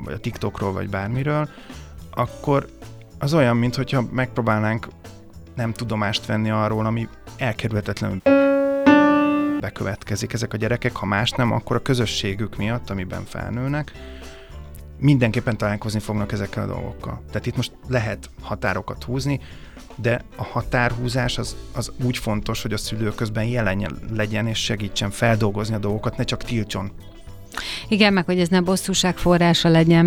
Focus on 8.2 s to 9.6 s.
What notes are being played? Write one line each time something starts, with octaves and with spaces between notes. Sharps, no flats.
C#4
D4